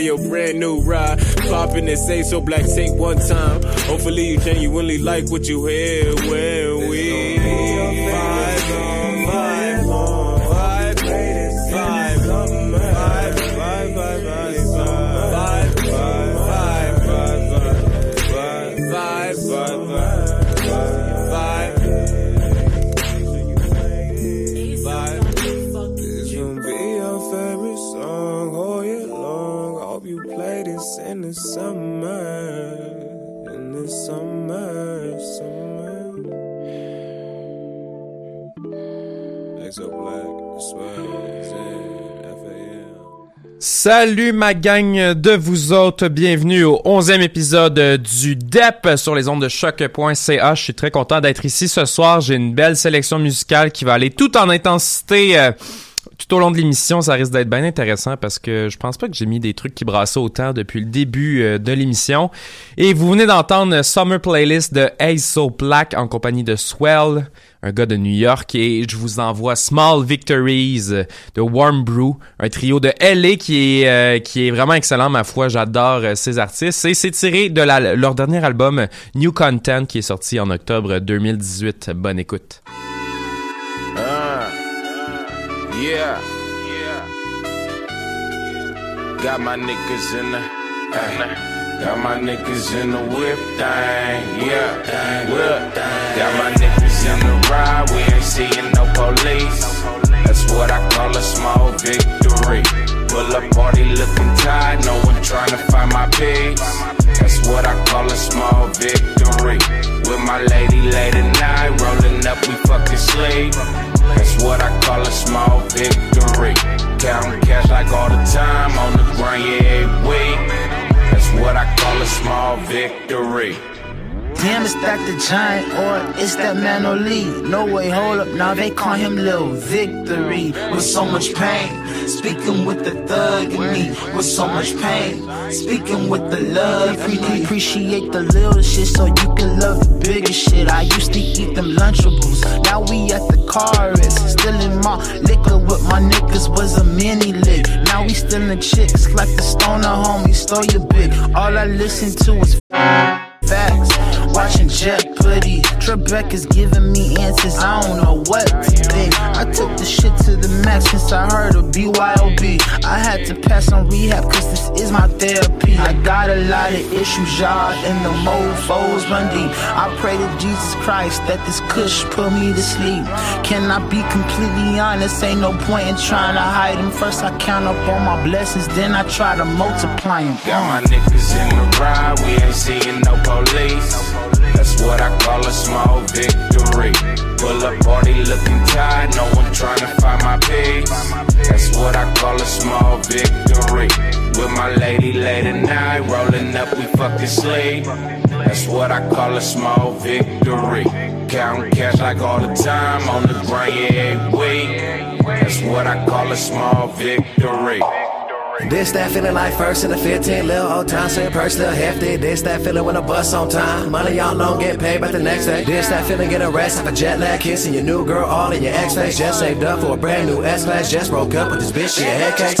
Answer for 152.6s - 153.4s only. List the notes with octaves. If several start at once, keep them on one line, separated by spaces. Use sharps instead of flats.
C3 F#3 C#4 F#4